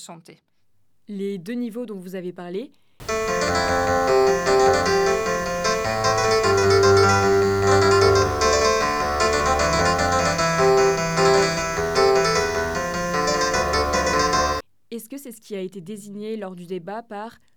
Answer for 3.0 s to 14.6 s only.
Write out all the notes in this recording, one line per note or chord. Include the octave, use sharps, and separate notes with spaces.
A3
F3
D4
F2
E4
F2
F2
C3
F3
C3 D4
C4
F2
D4
F3 G4
A3
F3
F3
A3 C5
A2
A2 C5
B4
A3
A4
G2 F4
B4
G2
A4
G2 C5
A4
G3
B4
G2
G2
G2 C4
D4
G2 E4
F4
D2 A4
C5
D2
A3 C5
D5
A3 C5
D3
D2
A3 F4
D4
D2
C4
E3 D4
E4
F2
F4
F2 D4
C4
E3
D4
E3 E4
C3
E3
E3
C3 F4
E4
D4
E3
E4
E3
E2
C3 A4
E3
A4
E2 B4
E2
F3
F3
D3
D5
F3
C5
D2 B4
D2 A4
F3 B4
B4
D3
C5
D2 C5